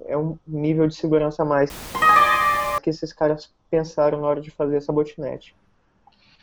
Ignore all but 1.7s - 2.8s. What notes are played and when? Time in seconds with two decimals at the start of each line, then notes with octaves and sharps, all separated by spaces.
1.95 C6
2.02 D#5
2.09 G#5
2.16 D5